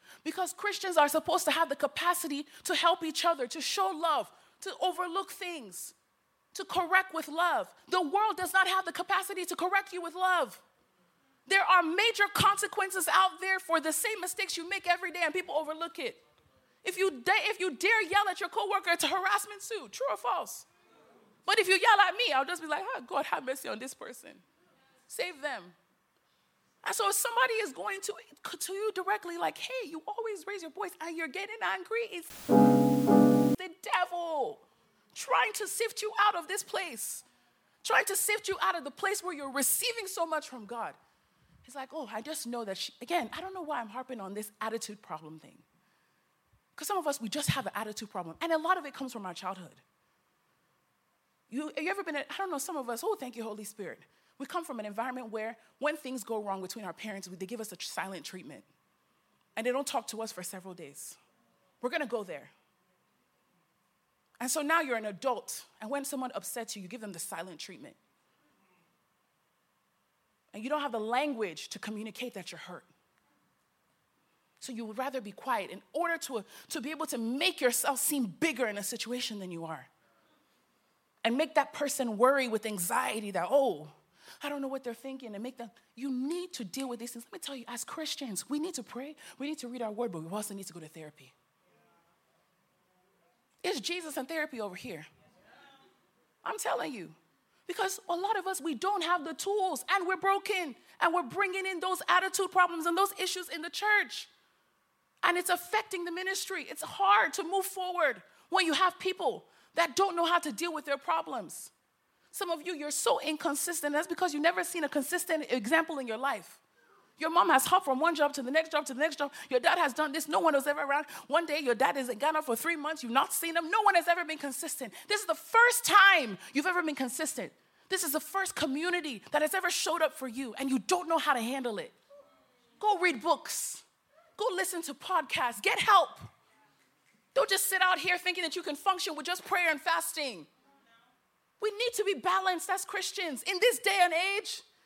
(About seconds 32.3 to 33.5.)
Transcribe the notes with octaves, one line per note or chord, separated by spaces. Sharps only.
C#3 G#3 B3 D4
C#3 G#3 B3 D4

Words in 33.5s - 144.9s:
the devil trying to sift you out of this place, trying to sift you out of the place where you're receiving so much from God. He's like, oh, I just know that she, again, I don't know why I'm harping on this attitude problem thing. Because some of us, we just have an attitude problem. And a lot of it comes from our childhood. You, you ever been, I don't know, some of us, oh, thank you, Holy Spirit. We come from an environment where when things go wrong between our parents, they give us a silent treatment. And they don't talk to us for several days. We're gonna go there. And so now you're an adult, and when someone upsets you, you give them the silent treatment and you don't have the language to communicate that you're hurt. So you would rather be quiet in order to, to be able to make yourself seem bigger in a situation than you are. And make that person worry with anxiety that, oh, I don't know what they're thinking, and make them, you need to deal with these things. Let me tell you, as Christians, we need to pray, we need to read our word, but we also need to go to therapy. It's Jesus and therapy over here. I'm telling you. Because a lot of us, we don't have the tools and we're broken and we're bringing in those attitude problems and those issues in the church. And it's affecting the ministry. It's hard to move forward when you have people that don't know how to deal with their problems. Some of you, you're so inconsistent. That's because you've never seen a consistent example in your life. Your mom has hopped from one job to the next job to the next job. Your dad has done this. No one was ever around. One day, your dad is in Ghana for three months. You've not seen him. No one has ever been consistent. This is the first time you've ever been consistent. This is the first community that has ever showed up for you, and you don't know how to handle it. Go read books, go listen to podcasts, get help. Don't just sit out here thinking that you can function with just prayer and fasting. We need to be balanced as Christians in this day and age.